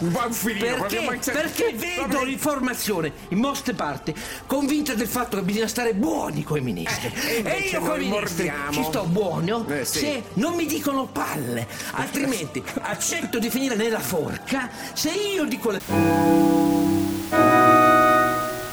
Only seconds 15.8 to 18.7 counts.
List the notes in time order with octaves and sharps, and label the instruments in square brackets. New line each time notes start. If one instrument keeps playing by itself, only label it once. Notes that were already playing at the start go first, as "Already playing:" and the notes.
[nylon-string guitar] G2 E3 G#5
[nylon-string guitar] B2 D#4 E4 [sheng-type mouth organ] D#5 F#5